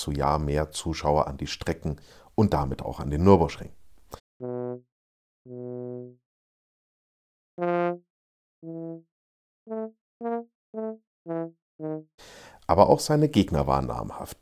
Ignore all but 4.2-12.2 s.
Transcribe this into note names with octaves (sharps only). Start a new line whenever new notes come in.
B2
B2
F3
E3
A3
A#3
A3
E3
D#3